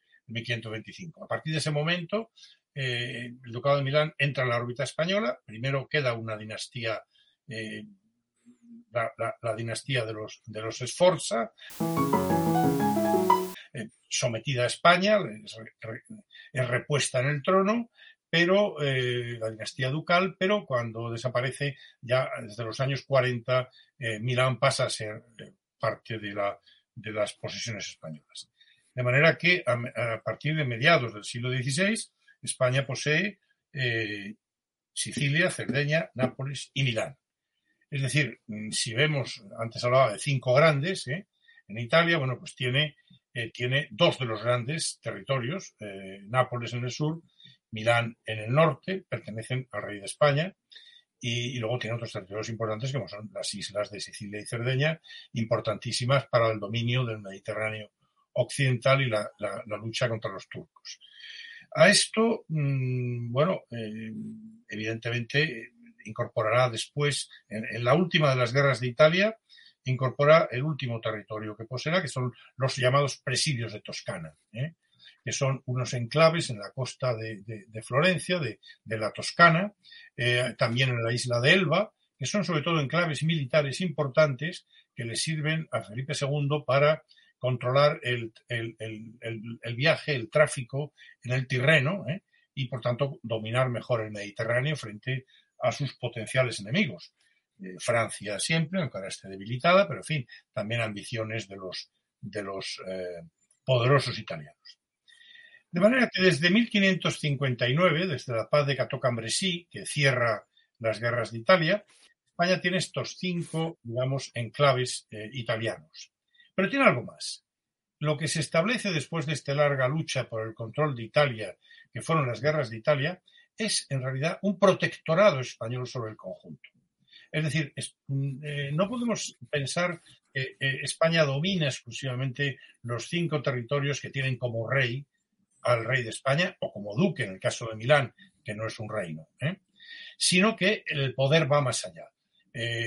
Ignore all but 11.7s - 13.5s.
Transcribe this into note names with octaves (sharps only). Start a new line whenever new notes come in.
E3
C#3 C#6
F#2 B5
E3 G#5
E3
F#5
C#3
G#2 G#5
E4
G#5
F#3
B5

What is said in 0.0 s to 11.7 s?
en 1525. A partir de ese momento, el Ducado de Milán entra en la órbita española. Primero queda una dinastía la, dinastía de los, de los Esforza,